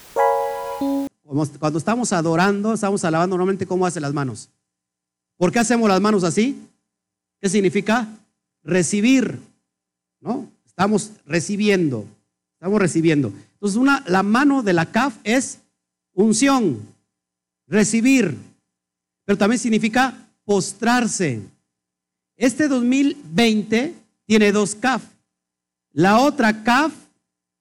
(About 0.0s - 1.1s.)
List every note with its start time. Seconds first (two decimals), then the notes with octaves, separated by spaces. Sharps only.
0.16 A#4 C#5 F5 G#5 B5
0.81 C#4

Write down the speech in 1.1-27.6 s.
cuando estamos adorando, estamos alabando, normalmente, ¿cómo hacen las manos? ¿Por qué hacemos las manos así? ¿Qué significa? Recibir, ¿no? Estamos recibiendo. Estamos recibiendo. Entonces, una, la mano de la CAF es unción, recibir, pero también significa postrarse. Este 2020 tiene dos CAF. La otra CAF